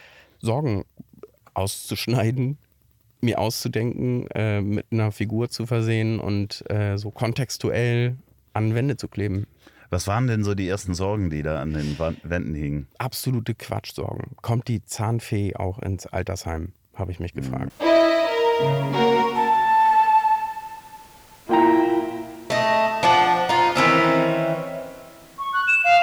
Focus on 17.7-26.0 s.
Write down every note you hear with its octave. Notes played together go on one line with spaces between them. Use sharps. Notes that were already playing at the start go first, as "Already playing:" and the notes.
E4 D#5
A#4
C#3
A#3 F#4 A#4
A5
A#2 E4 G5 A#5
A3 D#5
F3 D4 F#5
D#4 F4
D#3 E3 C4 C#4
C#6
F#6
E7
F5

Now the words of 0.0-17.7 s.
Sorgen auszuschneiden, mir auszudenken, äh, mit einer Figur zu versehen und äh, so kontextuell an Wände zu kleben. Was waren denn so die ersten Sorgen, die da an den Wänden hingen? Absolute Quatschsorgen. Kommt die Zahnfee auch ins Altersheim, habe ich mich gefragt.